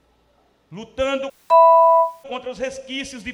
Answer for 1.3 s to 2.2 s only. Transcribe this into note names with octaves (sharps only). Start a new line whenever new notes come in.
E5 B5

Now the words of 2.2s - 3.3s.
contra os resquícios de